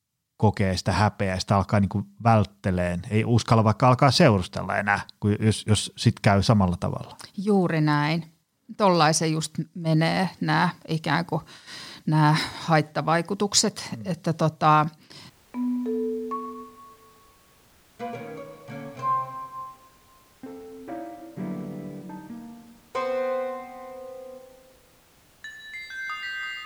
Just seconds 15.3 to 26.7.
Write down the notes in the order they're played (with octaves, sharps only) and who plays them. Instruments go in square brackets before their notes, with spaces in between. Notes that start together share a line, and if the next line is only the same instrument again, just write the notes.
[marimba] B3
A4
C#6
[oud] A#3 F4 B4
D#3 C#4 A#4
C#5
D3 A#3 C#4
C3 C4 C5
[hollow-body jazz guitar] C4 A4
D#4 E4 C#5 D5 F5
D3 F#3 G3 A#3 B3 E4
D#4 A5
A#3
[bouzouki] B3 C4 C5
[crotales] A6
C7
G6
D#6
B6
D#6